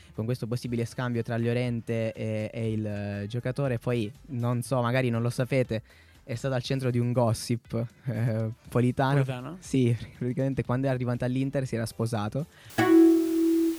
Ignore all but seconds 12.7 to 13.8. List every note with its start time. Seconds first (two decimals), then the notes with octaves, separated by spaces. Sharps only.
12.78 E4 F#4